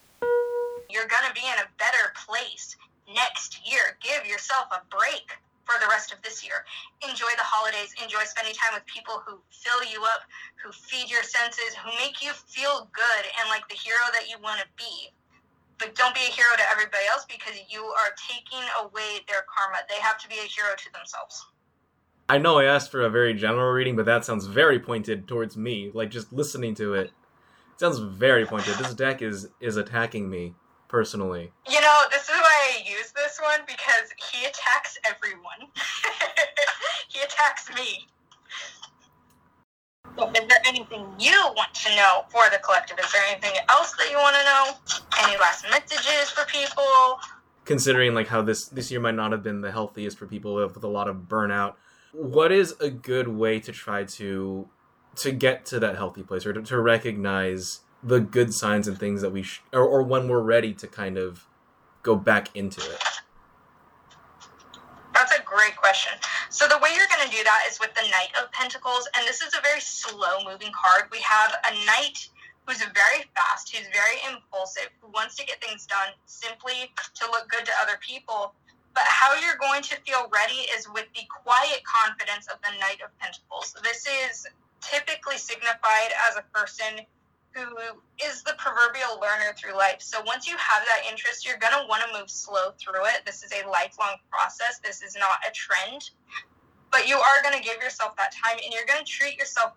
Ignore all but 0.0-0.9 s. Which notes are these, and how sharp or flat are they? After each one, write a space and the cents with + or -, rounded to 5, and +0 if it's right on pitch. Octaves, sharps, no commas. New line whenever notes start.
B4 -45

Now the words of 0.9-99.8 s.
You're going to be in a better place next year. Give yourself a break for the rest of this year. Enjoy the holidays. Enjoy spending time with people who fill you up, who feed your senses, who make you feel good and like the hero that you want to be. But don't be a hero to everybody else because you are taking away their karma. They have to be a hero to themselves. I know I asked for a very general reading, but that sounds very pointed towards me. Like just listening to it, it sounds very pointed. This deck is is attacking me personally. You know, this is why I use this one because he attacks everyone. he attacks me. So is there anything you want to know for the collective? Is there anything else that you want to know? Any last messages for people? Considering like how this this year might not have been the healthiest for people with, with a lot of burnout, what is a good way to try to to get to that healthy place or to, to recognize the good signs and things that we sh- or, or when we're ready to kind of go back into it? That's a great question. So the way you're going to do that is with the Knight of Pentacles, and this is a very slow moving card. We have a knight who's very fast, who's very impulsive, who wants to get things done simply to look good to other people. But how you're going to feel ready is with the quiet confidence of the Knight of Pentacles. This is typically signified as a person who is the proverbial learner through life. So once you have that interest, you're going to want to move slow through it. This is a lifelong process. This is not a trend. But you are going to give yourself that time and you're going to treat yourself